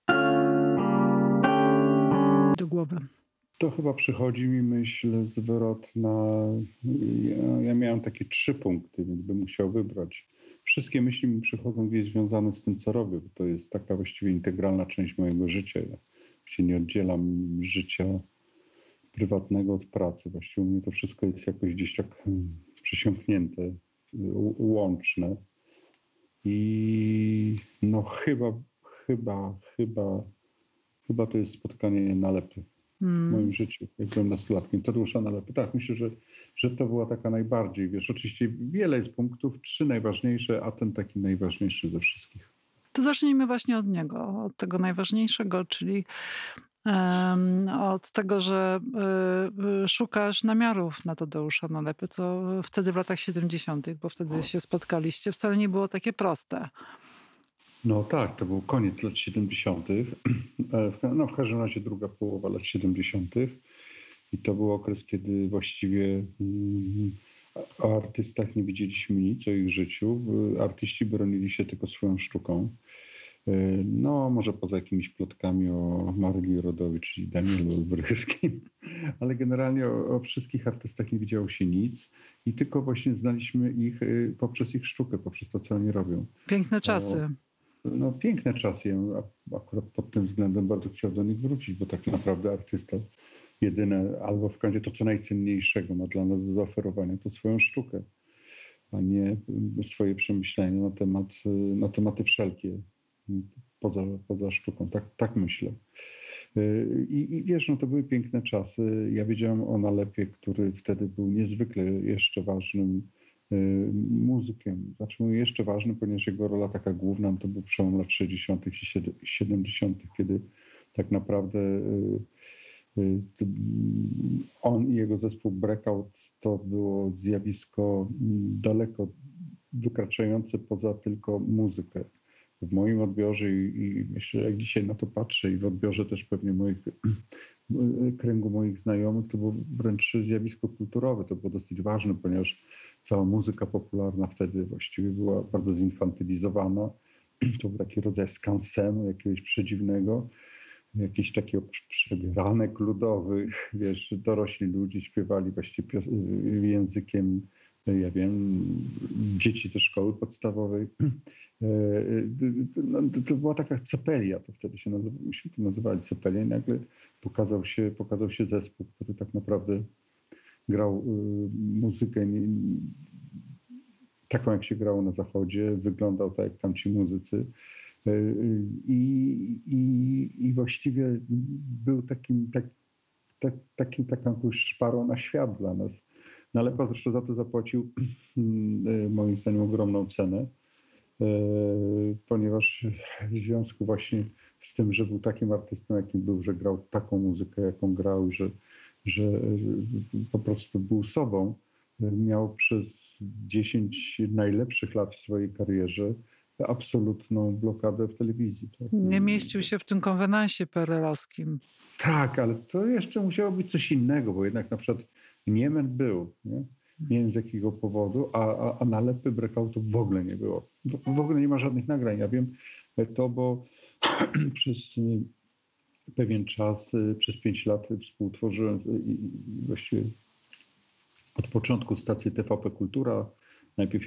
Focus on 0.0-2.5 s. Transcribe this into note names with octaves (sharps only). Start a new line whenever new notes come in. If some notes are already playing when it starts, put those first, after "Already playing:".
D3 A3 C#4 F4 F5
C#3 G3 A#3
D3 A3 C#4 G4 G5
D3 G3 C#4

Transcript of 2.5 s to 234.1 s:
do głowy? To chyba przychodzi mi myśl zwrotna. Ja, ja miałem takie trzy punkty, więc bym musiał wybrać. Wszystkie myśli mi przychodzą gdzieś związane z tym, co robię, bo to jest taka właściwie integralna część mojego życia. Ja się nie oddzielam życia prywatnego od pracy. Właściwie u mnie to wszystko jest jakoś gdzieś tak hmm, przysiągnięte, łączne. I no chyba, chyba, chyba, chyba to jest spotkanie nalepy hmm. w moim życiu, jak byłem nastolatkiem. Tadeusza nalepy. Tak, myślę, że, że to była taka najbardziej, wiesz, oczywiście wiele jest punktów, trzy najważniejsze, a ten taki najważniejszy ze wszystkich. To zacznijmy właśnie od niego, od tego najważniejszego, czyli od tego, że y, y, szukasz namiarów na Tadeusza Nalepy, co wtedy w latach 70., bo wtedy się spotkaliście, wcale nie było takie proste. No tak, to był koniec lat 70. E, no w każdym razie druga połowa lat 70. I to był okres, kiedy właściwie mm, o artystach nie widzieliśmy nic, o ich życiu. Artyści bronili się tylko swoją sztuką. E, no, może poza jakimiś plotkami o Maryli Rodowicz i Danielu Olbryskim, ale generalnie o, o, wszystkich artystach nie widziało się nic i tylko właśnie znaliśmy ich e, poprzez ich sztukę, poprzez to, co oni robią. Piękne czasy. no, piękne czasy. Ja akurat pod tym względem bardzo chciał do nich wrócić, bo tak naprawdę artysta jedyne, albo w końcu to, co najcenniejszego ma dla nas do zaoferowania, to swoją sztukę, a nie swoje przemyślenia na, temat, na tematy wszelkie poza, poza sztuką. Tak, tak myślę. Y, I, I, wiesz, no to były piękne czasy. Ja wiedziałem o Nalepie, który wtedy był niezwykle jeszcze ważnym y, muzykiem. Znaczy mówię jeszcze ważny, ponieważ jego rola taka główna to był przełom lat 60. i 70., kiedy tak naprawdę y, on i jego zespół Breakout to było zjawisko daleko wykraczające poza tylko muzykę w moim odbiorze i, i myślę, jak dzisiaj na to patrzę i w odbiorze też pewnie moich, kręgu moich znajomych, to było wręcz zjawisko kulturowe. To było dosyć ważne, ponieważ cała muzyka popularna wtedy właściwie była bardzo zinfantylizowana. To był taki rodzaj skansenu jakiegoś przedziwnego, jakiś taki przebieranek ludowych, wiesz, dorośli ludzie śpiewali właściwie językiem ja wiem, dzieci ze szkoły podstawowej. E, e, no, to była taka cepelia, to wtedy się nazywa, myśmy to nazywali cepelia i nagle pokazał się, pokazał się zespół, który tak naprawdę grał e, muzykę taką, jak się grało na zachodzie, wyglądał tak jak tamci muzycy. I, i, i właściwie był takim, tak, tak, takim taką szparą na świat dla nas no ale zresztą za to zapłacił e, moim zdaniem ogromną cenę, e, ponieważ w związku właśnie z tym, że był takim artystą, jakim był, że grał taką muzykę, jaką grał, że, że po prostu był sobą, miał przez 10 najlepszych lat w swojej karierze absolutną blokadę w telewizji. Tak? Nie mieścił się w tym konwenansie perelowskim. Tak, ale to jeszcze musiało być coś innego, bo jednak na przykład Niemen był. Nie? Nie wiem z jakiego powodu, a, a, a nalepy breakoutu w ogóle nie było. W, w ogóle nie ma żadnych nagrań. Ja wiem to, bo przez y, pewien czas, y, przez pięć lat współtworzyłem i właściwie od początku stację TVP Kultura. Najpierw